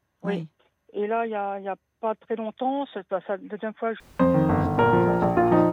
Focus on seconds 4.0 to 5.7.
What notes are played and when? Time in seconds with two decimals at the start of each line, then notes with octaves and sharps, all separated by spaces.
4.19 F2 C5
4.34 D#3
4.49 G1
4.64 G1
4.78 A#2 A#4
4.93 F3
5.08 A#1
5.22 A#1
5.37 A#2 F4
5.51 F3 D#4